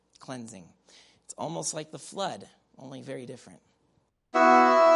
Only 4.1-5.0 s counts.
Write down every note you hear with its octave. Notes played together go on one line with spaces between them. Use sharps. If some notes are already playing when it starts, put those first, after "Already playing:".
B3 E4 F#4 E5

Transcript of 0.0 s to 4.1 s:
cleansing. It's almost like the flood, only very different.